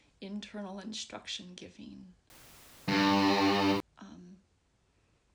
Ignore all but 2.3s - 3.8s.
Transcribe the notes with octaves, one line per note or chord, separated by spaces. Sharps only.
G2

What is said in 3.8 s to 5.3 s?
um,